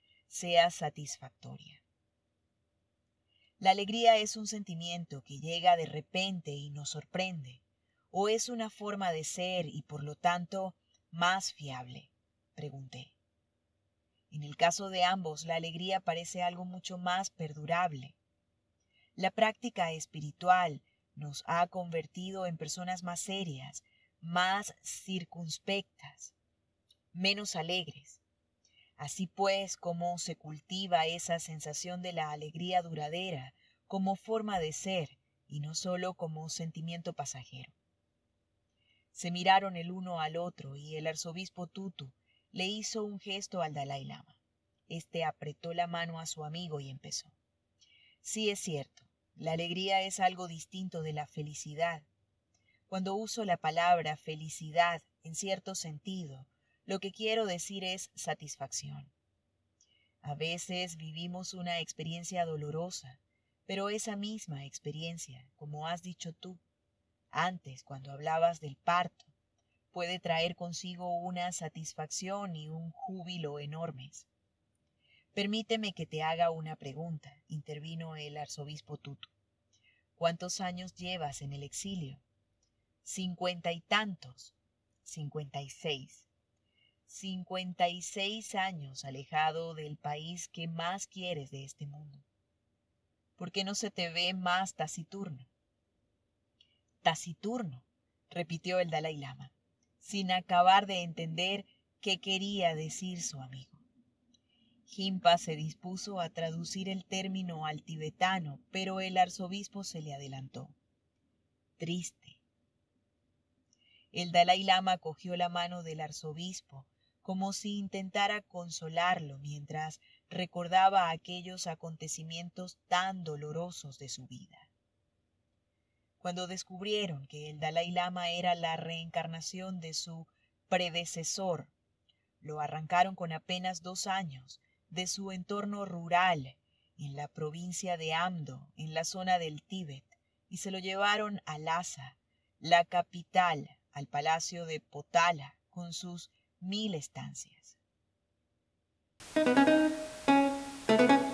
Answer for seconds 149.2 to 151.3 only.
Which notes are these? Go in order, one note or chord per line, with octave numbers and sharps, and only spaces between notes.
D#4
B3
C#4
D#4
C#4
A3
B3
C#4